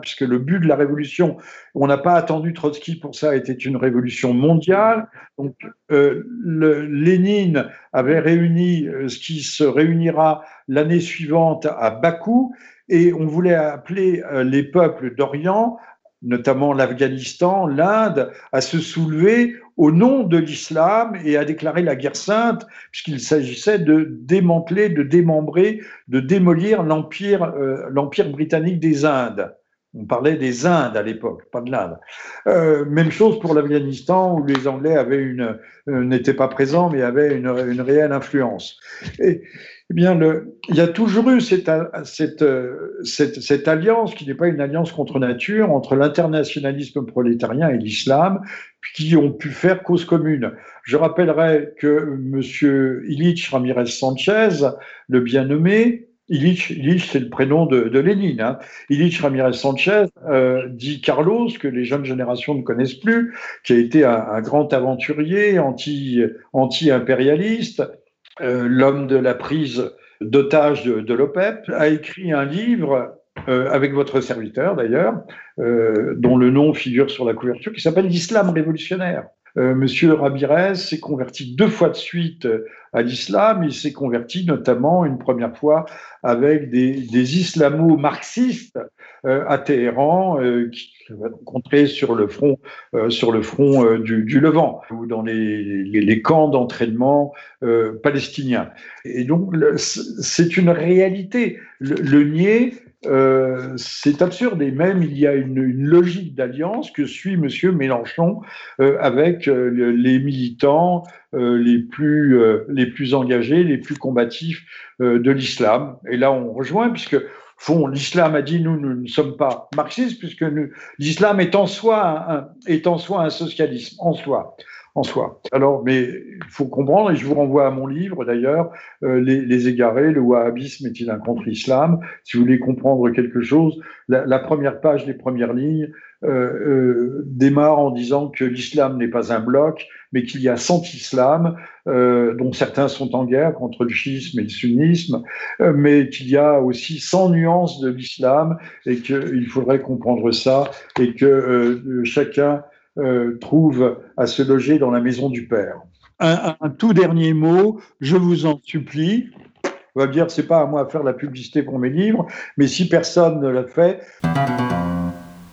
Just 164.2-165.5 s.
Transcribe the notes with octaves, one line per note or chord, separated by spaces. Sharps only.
E2
C#3
B2
B2
F2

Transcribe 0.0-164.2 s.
puisque le but de la révolution, on n'a pas attendu Trotsky pour ça, était une révolution mondiale. Donc, euh, Lénine avait réuni euh, ce qui se réunira l'année suivante à Bakou, et on voulait appeler euh, les peuples d'Orient, notamment l'Afghanistan, l'Inde, à se soulever au nom de l'islam et à déclarer la guerre sainte, puisqu'il s'agissait de démanteler, de démembrer, de démolir l'empire euh, l'empire britannique des Indes. On parlait des Indes à l'époque, pas de l'Inde. Euh, même chose pour l'Afghanistan, où les Anglais avaient une euh, n'étaient pas présents, mais avaient une, une réelle influence. Et, eh bien, le, il y a toujours eu cette, cette, cette, cette alliance, qui n'est pas une alliance contre nature, entre l'internationalisme prolétarien et l'islam, qui ont pu faire cause commune. Je rappellerai que M. Illich Ramirez Sanchez, le bien nommé, Illich, c'est le prénom de, Lénine. Hein. Illich Ramirez Sanchez euh, dit Carlos, que les jeunes générations ne connaissent plus, qui a été un, grand aventurier anti, anti-impérialiste, euh, l'homme de la prise d'otages de, l'OPEP, a écrit un livre euh, avec votre serviteur d'ailleurs, dont le nom figure sur la couverture, qui s'appelle l'islam révolutionnaire. Euh, Monsieur Rabirez s'est converti deux fois de suite à l'islam. Il s'est converti notamment une première fois avec des, des islamo-marxistes euh, à Téhéran, euh, qui va rencontrer sur le front, euh, sur le front euh, du, du, Levant ou dans les, les, les camps d'entraînement euh, palestiniens. Et donc c'est une réalité. Le, le nier, euh, c'est absurde. Et même, il y a une, une logique d'alliance que suit Monsieur Mélenchon euh, avec euh, les militants les, plus, les plus engagés, les plus combatifs de l'islam. Et là, on rejoint, puisque fond, l'islam a dit nous, nous ne sommes pas marxistes, puisque l'islam est en soi est en soi un socialisme, en soi en soi. Alors, mais il faut comprendre, et je vous renvoie à mon livre d'ailleurs, euh, les, les, égarés, le wahhabisme est-il un contre-islam? Si vous voulez comprendre quelque chose, la, la première page, les premières lignes euh, euh, démarre en disant que l'islam n'est pas un bloc, mais qu'il y a 100 islams, euh, dont certains sont en guerre contre le chiisme et le sunnisme, euh, mais qu'il y a aussi 100 nuances de l'islam et qu'il faudrait comprendre ça et que euh, chacun euh, trouve à se loger dans la maison du Père. Un, tout dernier mot, je vous en supplie. On va dire, c'est pas à moi de faire la publicité pour mes livres, mais si personne ne l'a fait,